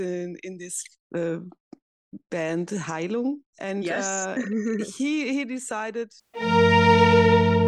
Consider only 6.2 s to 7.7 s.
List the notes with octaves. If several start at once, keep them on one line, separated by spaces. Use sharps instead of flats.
G2 F3 A3 A#4